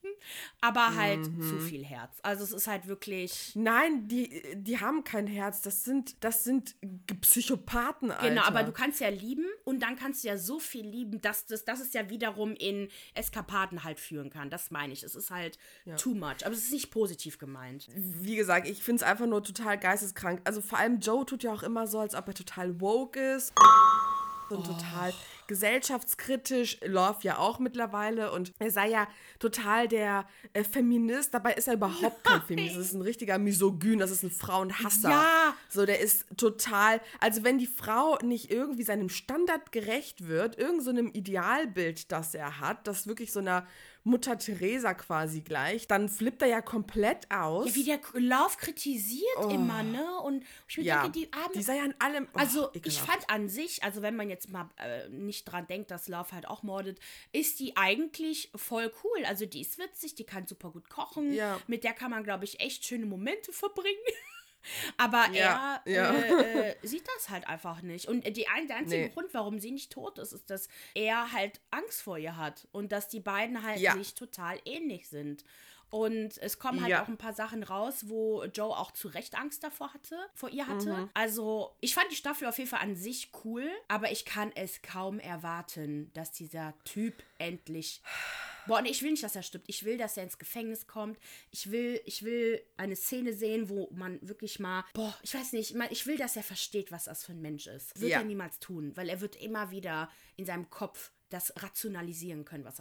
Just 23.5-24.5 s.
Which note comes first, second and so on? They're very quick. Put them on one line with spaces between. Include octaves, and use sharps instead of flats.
D6 C#6 E6